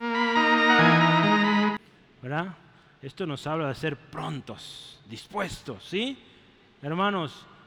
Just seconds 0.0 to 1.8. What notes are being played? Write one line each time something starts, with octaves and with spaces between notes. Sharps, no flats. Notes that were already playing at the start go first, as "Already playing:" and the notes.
Already playing: A#3
B5
D#4 A#5
A#5
F#5
E3 G#5
A#5
G#3 A#5
B5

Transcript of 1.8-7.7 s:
¿verdad? Esto nos habla de ser prontos, dispuestos, ¿sí? Hermanos,